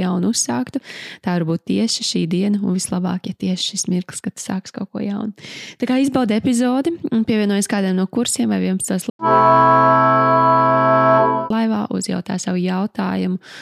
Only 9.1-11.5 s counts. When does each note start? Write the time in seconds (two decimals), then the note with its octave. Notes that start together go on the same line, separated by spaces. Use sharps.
9.22 C3 A3 E4